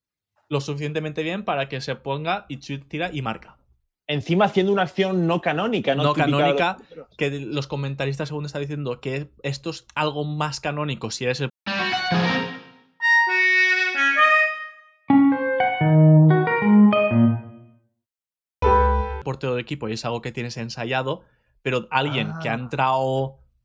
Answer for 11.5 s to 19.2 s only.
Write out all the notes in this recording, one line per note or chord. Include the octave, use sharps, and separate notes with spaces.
G3
F#4
F#5
F3 G#4
C4 A#4
A#5
F#4
C#4
D#5
C#4
C5
F#5
D#3
F#4
A#4
G#3
D#5
A#2
C#2 G4 A4 B4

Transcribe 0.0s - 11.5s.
lo suficientemente bien para que se ponga y tira y marca. Encima haciendo una acción no canónica, ¿no? No canónica, que los comentaristas según está diciendo que esto es algo más canónico si eres el